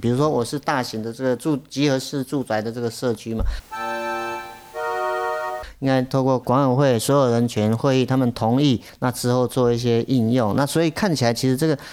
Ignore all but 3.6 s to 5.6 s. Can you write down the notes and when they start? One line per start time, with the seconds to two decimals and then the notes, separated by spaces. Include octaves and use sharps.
3.72 A#2 G5 A5 E6
4.75 F#4 A#4 D#5